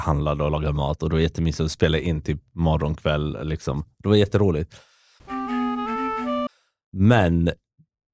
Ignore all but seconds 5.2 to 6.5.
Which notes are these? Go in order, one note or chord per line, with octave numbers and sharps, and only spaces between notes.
C4 G4
B3 G#4
G#4
A#3 A4
C4
B3
D5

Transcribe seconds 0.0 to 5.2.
och handlade och lagade mat och det var jättemysigt att spela in typ morgon, kväll. Liksom. Det var jätteroligt.